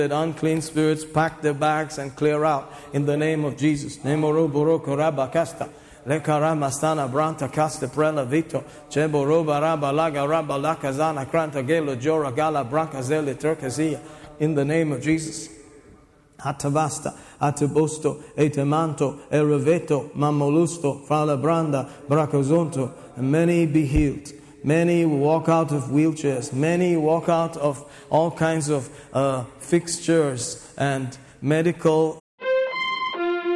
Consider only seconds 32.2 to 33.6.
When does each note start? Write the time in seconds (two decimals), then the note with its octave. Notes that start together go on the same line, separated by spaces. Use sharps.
32.43 C5
32.74 C6
33.17 F4